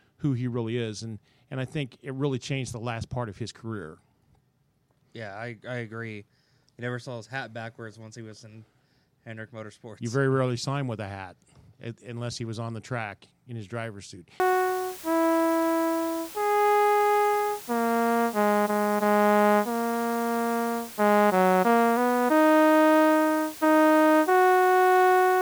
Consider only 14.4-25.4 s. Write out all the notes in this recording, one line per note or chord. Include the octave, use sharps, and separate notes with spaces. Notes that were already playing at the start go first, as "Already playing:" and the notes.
Already playing: F#4
E4
G#4
A#3
G#3
G#3
G#3
A#3
G#3
F#3
A#3
B3
D#4
D#4
F#4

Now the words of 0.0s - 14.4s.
who he really is. And and I think it really changed the last part of his career. Yeah, I I agree. You never saw his hat backwards once he was in Hendrick Motorsports. You very rarely saw him with a hat, unless he was on the track in his driver's suit.